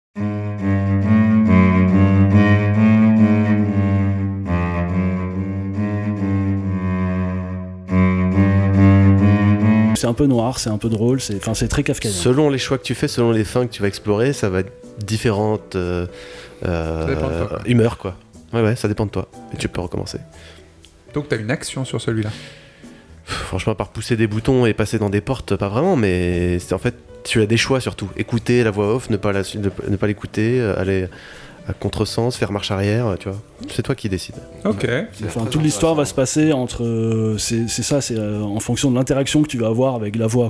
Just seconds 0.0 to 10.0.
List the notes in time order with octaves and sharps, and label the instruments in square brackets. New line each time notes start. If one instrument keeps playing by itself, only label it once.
[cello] G#2
G2
A2
F#2
G2
G#2
A2
G#2
G2
F2
F#2
G2
G#2
G2
F#2
F#2
G2
G2
G#2
A2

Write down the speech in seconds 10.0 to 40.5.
c'est un peu noir, c'est un peu drôle, c'est enfin c'est très kafkaïen. Selon les choix que tu fais, selon les fins que tu vas explorer, ça va être différentes euh, euh, humeurs, quoi. Ouais, ouais, ça dépend de toi. Et tu peux recommencer. Donc t'as une action sur celui-là. Franchement, à part pousser des boutons et passer dans des portes, pas vraiment, mais c'est en fait, tu as des choix surtout. Écouter la voix off, ne pas la- ne, ne pas l'écouter, euh, aller à contresens, faire marche arrière, euh, tu vois. C'est toi qui décides. Ok. Enfin, toute l'histoire va se passer entre. euh, c'est ça, c'est en fonction de l'interaction que tu vas avoir avec la voix,